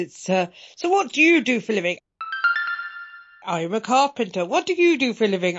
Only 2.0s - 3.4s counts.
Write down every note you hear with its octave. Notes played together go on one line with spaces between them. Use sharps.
E6
G6
F6
A6
F6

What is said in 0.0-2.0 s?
It's, uh, so what do you do for a living?